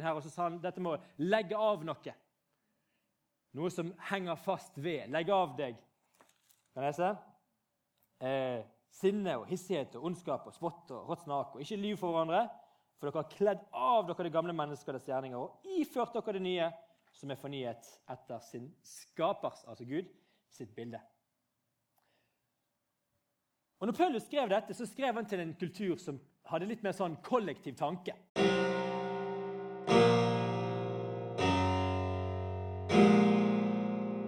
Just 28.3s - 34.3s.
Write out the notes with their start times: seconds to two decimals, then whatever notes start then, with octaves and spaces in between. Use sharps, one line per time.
28.36 C2 C3 F#3
29.88 C2 A#2 F3 A#3
31.38 F#2 C#3 F#3
32.90 C2 A#2 F3 G#3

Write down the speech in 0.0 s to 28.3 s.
her, og så sa han dette med å legge av noe. Noe som henger fast ved. Legge av deg. Kan jeg se? Eh, sinne og hissighet og ondskap og spott og rått snak. Og ikke lyv for hverandre, for dere har kledd av dere det gamle mennesket og dets gjerninger og iført dere det nye, som er fornyet etter sin skapers, altså Gud, sitt bilde. Og når Paulus skrev dette, så skrev han til en kultur som hadde litt mer sånn kollektiv tanke